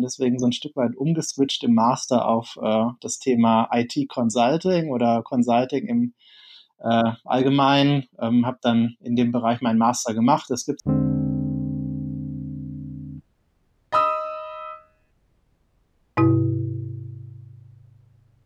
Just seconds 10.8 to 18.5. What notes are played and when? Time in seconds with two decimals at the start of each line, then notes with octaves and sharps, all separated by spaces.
10.86 E2 D3 G#3 C4 D4
13.92 D#5 B5 D#6 E6
16.17 G#2 C3 E4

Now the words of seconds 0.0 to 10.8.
deswegen so ein Stück weit umgeswitcht im Master auf äh, das Thema IT Consulting oder Consulting im äh, Allgemeinen. Ähm, habe dann in dem Bereich meinen Master gemacht. Es gibt